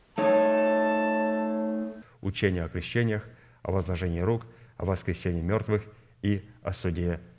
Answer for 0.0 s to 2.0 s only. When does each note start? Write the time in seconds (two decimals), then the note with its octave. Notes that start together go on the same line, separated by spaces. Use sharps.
0.18 A3 D#4 C#5 A5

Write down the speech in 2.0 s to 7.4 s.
учению о крещениях, о возложении рук, о воскресении мертвых и о суде